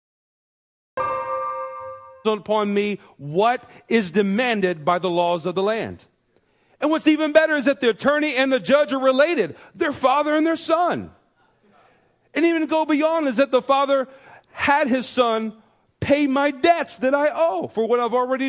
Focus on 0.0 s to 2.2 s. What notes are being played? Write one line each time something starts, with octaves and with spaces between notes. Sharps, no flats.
C5 A#5 D6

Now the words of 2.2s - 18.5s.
upon me what is demanded by the laws of the land. And what's even better is that the attorney and the judge are related. They're father and their son. And even go beyond is that the father had his son pay my debts that I owe for what I've already